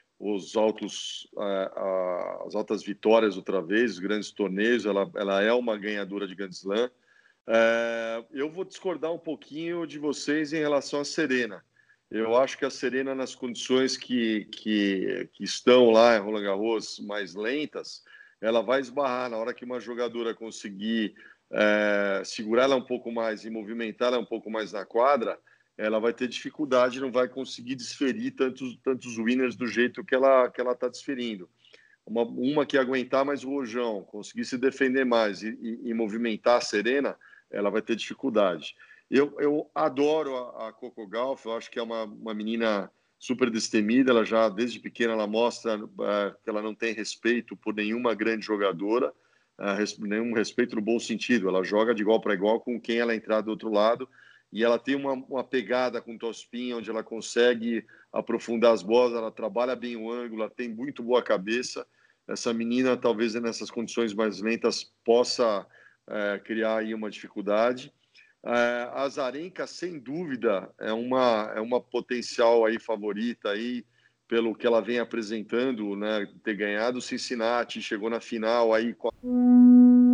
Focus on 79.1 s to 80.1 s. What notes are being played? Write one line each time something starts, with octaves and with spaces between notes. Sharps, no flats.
B3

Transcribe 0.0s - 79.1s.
os altos, as altas vitórias outra vez, os grandes torneios. Ela, ela é uma ganhadora de Grand Slam. Uh, eu vou discordar um pouquinho de vocês em relação à Serena. Eu acho que a Serena, nas condições que, que, que estão lá em Roland Garros mais lentas, ela vai esbarrar na hora que uma jogadora conseguir é, segurar ela um pouco mais e movimentar ela um pouco mais na quadra, ela vai ter dificuldade, não vai conseguir desferir tantos, tantos winners do jeito que ela que ela está desferindo. Uma, uma que aguentar mais o rojão, conseguir se defender mais e, e, e, movimentar a Serena, ela vai ter dificuldade. Eu, eu adoro a, a Coco Gauff, eu acho que é uma, uma menina super destemida, ela já desde pequena ela mostra uh, que ela não tem respeito por nenhuma grande jogadora, nenhum respeito no bom sentido. Ela joga de igual para igual com quem ela entrar do outro lado e ela tem uma, uma pegada com tospin, onde ela consegue aprofundar as bolas, ela trabalha bem o ângulo, ela tem muito boa cabeça. Essa menina, talvez nessas condições mais lentas, possa uh, criar aí uma dificuldade. Uh, a Zarenka, sem dúvida, é uma, é uma potencial aí favorita aí, pelo que ela vem apresentando, né, ter ganhado o Cincinnati, chegou na final aí com